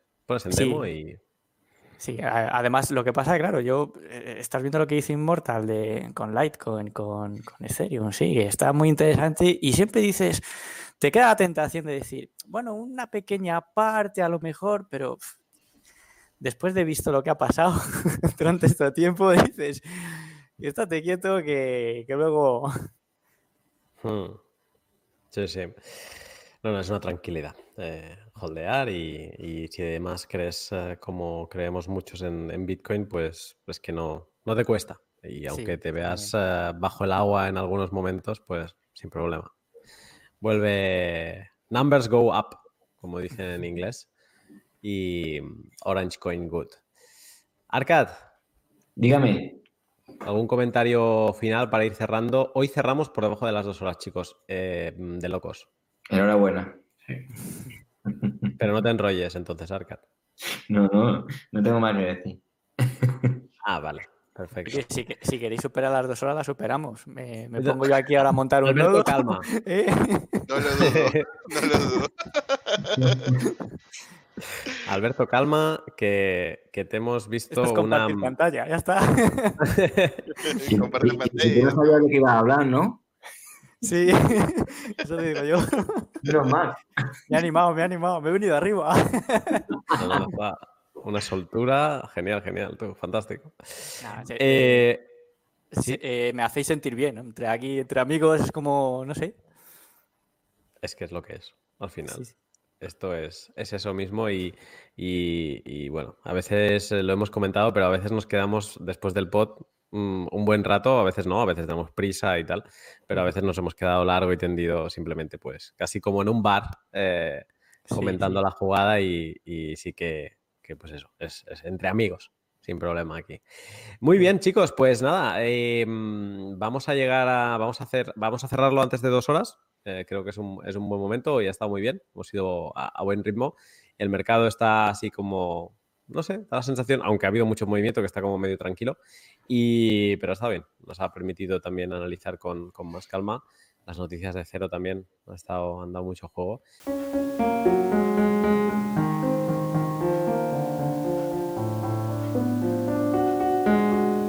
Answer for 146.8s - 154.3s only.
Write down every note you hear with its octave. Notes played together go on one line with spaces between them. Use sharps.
C#4
C#4
A#3
F#3
G#3
G#3
G#3
G#3
D#3
C4
D#3
D#3
F3
A#3
D3
D3
F3
F3
A2
A2
D4
B3
F3
D4
F#4
F#4
G#3
F#4